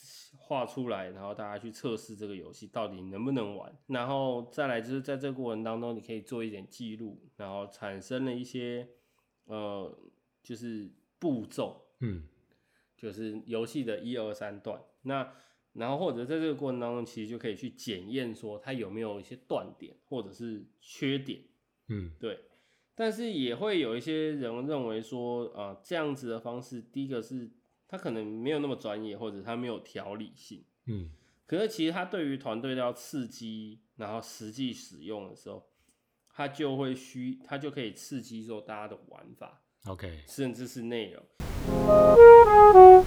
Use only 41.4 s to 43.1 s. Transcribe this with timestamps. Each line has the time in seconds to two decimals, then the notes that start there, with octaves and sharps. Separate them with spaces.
41.58 C3 F3 G#3
41.88 D#5
42.16 A#4
42.45 G#4
42.73 F#4